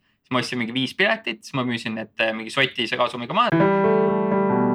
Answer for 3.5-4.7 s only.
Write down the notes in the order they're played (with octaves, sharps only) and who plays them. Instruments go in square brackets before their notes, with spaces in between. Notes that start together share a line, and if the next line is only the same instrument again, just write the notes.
[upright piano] E3
G3
A3
A3
G3
B2